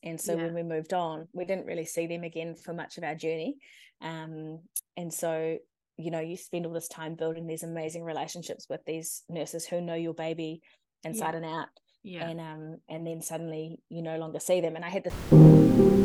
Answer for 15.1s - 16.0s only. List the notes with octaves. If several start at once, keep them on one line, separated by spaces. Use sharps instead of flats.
A#2 D#3 G3 C4 G4
A#2 G3 C4 G4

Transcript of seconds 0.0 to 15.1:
And so yeah. when we moved on, we didn't really see them again for much of our journey. Um, and so, you know, you spend all this time building these amazing relationships with these nurses who know your baby inside yeah. and out yeah and um and then suddenly you no longer see them and i had the